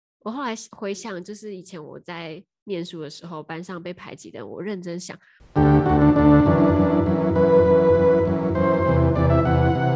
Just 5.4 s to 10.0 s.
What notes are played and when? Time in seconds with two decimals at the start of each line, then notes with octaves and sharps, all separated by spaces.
5.56 D2 D3 G4
5.86 D2 D3 F#4
6.02 D4
6.16 D2 D3 D4
6.46 F#2 E3
6.76 F#2 E3
7.06 F#2 E3
7.35 F#2 E3 B4
7.65 F#2 E3
7.95 F#2 E3
8.25 F#2 E3
8.55 F#2 E3 C5
8.86 E2 C3 E3
9.15 E2 C3 E3 D5
9.30 E5
9.45 E2 C3 E3 F#5
9.75 C3 E3